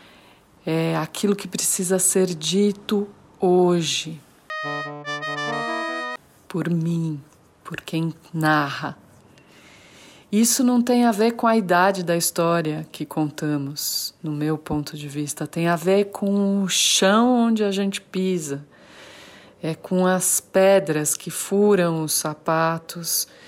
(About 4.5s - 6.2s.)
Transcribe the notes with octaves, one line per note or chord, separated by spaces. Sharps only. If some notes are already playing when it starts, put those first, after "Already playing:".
Already playing: D#5
D3
D3
D3 D5
D3 D#5
D5
A#3
D#5
E4
B3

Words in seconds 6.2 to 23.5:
por mim, por quem narra. Isso não tem a ver com a idade da história que contamos, no meu ponto de vista, tem a ver com o chão onde a gente pisa, é com as pedras que furam os sapatos